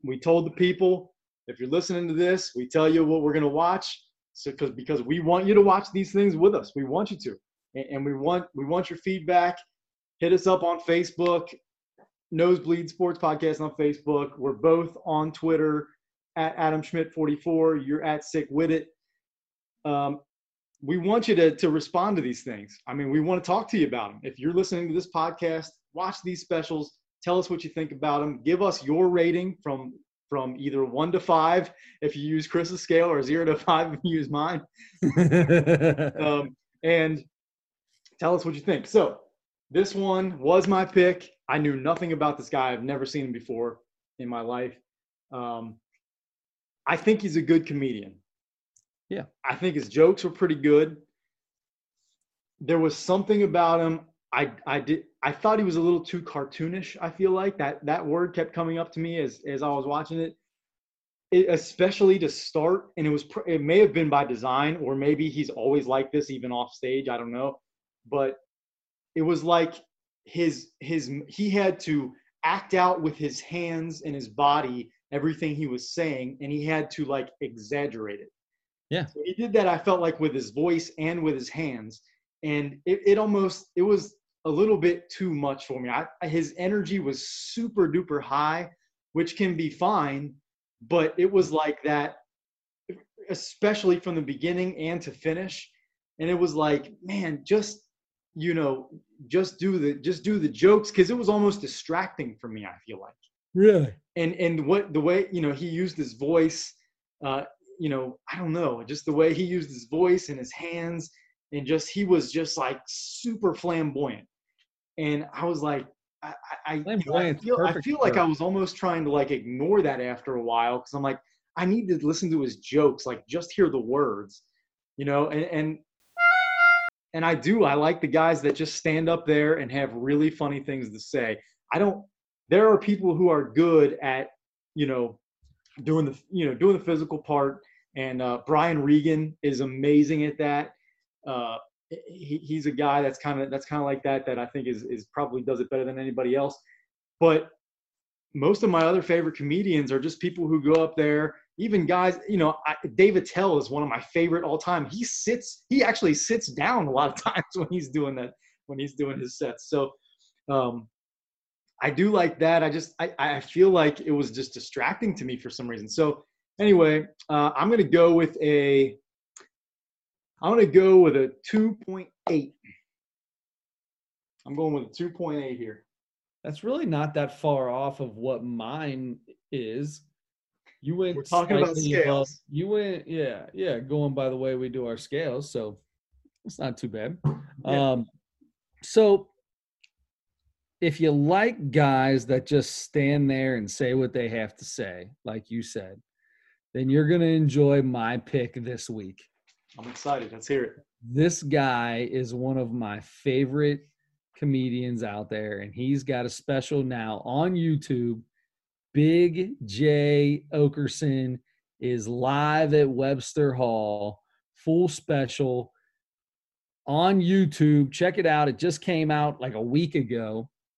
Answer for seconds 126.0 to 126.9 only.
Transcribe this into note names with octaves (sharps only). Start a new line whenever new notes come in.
F5
F#5
F5